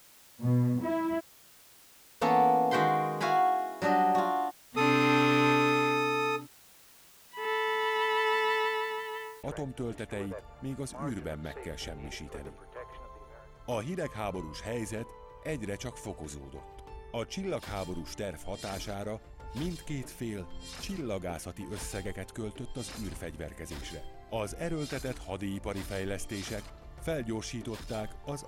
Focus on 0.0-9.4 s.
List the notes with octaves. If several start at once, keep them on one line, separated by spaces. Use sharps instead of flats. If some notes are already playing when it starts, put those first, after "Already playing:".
B2
E4
E3 A#3 B3 C#4 A4
D#3 G#3 F#4 G5 B5 C6
E4 F#4 F5 G#5 B5
F#3 G3 D4 D#5
F4 F#4
C3 C4 D4 A4 D#6
A4 B5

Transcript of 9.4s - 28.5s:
atomtölteteit még az űrben meg kell semmisíteni. A hidegháborús helyzet egyre csak fokozódott. A csillagháborús terv hatására mindkét fél csillagászati összegeket költött az űrfegyverkezésre. Az erőltetett hadipari fejlesztések felgyorsították az